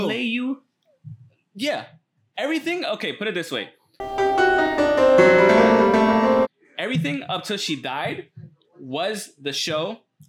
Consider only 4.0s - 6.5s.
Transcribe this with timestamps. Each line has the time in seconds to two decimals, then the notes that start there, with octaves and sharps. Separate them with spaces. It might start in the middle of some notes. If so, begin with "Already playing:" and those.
Already playing: G4
4.18 G4
4.38 F#4
4.58 D#4
4.78 D4
4.97 C4
5.18 F#3
5.38 G3
5.49 A3
5.58 A#3
5.78 G3
5.94 A3
6.09 A#3
6.23 C4